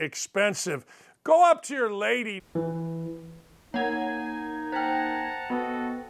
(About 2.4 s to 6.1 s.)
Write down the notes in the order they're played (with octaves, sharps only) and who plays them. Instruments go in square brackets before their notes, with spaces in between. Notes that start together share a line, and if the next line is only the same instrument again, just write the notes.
[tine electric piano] E3
[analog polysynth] A#3 G#6 [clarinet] D#4 [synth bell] C#5 F#5 [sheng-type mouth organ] G#5
[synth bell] C5 G5 [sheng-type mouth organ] F#5 A5 A#5
[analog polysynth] B3 [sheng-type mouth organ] F#4 A4 [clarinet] D#5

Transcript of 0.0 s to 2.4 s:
expensive. Go up to your lady